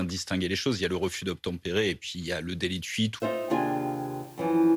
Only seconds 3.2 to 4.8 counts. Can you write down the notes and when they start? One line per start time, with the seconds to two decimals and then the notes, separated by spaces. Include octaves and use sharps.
3.22 D#4 F4 C5 E5
3.50 D#2 C3 D4 F4 G#4 G#5
4.38 F#2 E3 F3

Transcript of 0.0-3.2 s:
distinguer les choses. Il y a le refus d'obtempérer et puis il y a le délit de fuite